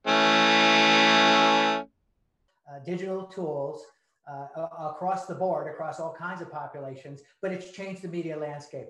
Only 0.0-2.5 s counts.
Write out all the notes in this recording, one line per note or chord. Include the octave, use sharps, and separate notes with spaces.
E3 A3 C#4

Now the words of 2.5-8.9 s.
uh, digital tools uh, across the board, across all kinds of populations, but it's changed the media landscape.